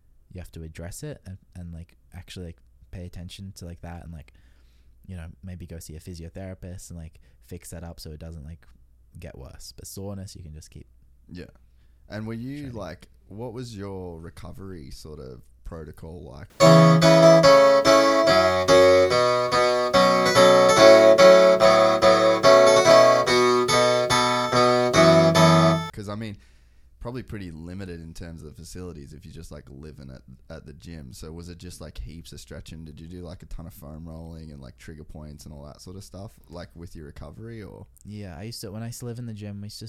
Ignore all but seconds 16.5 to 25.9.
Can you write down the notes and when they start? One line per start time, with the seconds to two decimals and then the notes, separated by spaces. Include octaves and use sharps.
16.60 C#3 E3 B3 C#5
17.02 C#3 E3 B3 B4
17.23 E4
17.43 C#3 A3 C#4
17.85 C#3 A3 C#4 E4
18.27 F#2 F#3 C#4
18.68 F#2 F#3 C#4 F#4
19.11 B2 B3
19.52 B2 B3
19.94 B2 F#3 C#4
20.26 B4
20.35 B2 F#3 C#4 A4
20.69 A4
20.76 A2 F#3 A3 C#4 F#4
21.18 A2 F#3 A3 C#4
21.60 A2 F#3 B3
22.02 A2 F#3 B3
22.43 B2 A3 C#4
22.67 A4
22.76 F#4
22.85 B2 A3 C#4 E4
23.27 B2 B3 F#4
23.69 B2 B3 A4
24.10 B2 B3 A4
24.52 B2 B3
24.94 F#2 E3 B3 F#4
25.35 F#2 E3 B3 A4